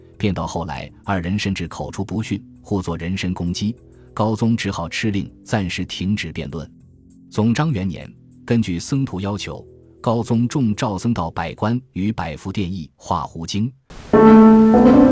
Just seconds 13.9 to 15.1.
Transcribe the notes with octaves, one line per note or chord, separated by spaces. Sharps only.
A3
B3
C4
D4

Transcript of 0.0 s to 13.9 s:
便到后来，二人甚至口出不逊，互作人身攻击。高宗只好敕令暂时停止辩论。总章元年。根据僧徒要求，高宗重召僧道百官与百福殿议《画胡经》，